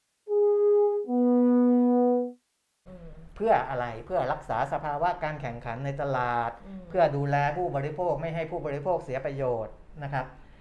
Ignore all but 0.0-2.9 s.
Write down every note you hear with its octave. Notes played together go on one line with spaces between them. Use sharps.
G#4
B3